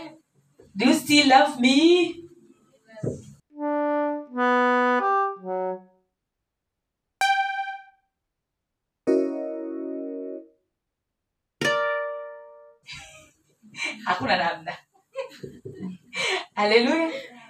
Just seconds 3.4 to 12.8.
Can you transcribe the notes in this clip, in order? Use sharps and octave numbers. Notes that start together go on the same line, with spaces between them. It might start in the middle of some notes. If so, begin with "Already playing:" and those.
D4
B3
G4
F#3
G5
C#4 E4 F#4 A#4 C#5 D#5
A#4 D5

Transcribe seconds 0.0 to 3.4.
Do you still love me?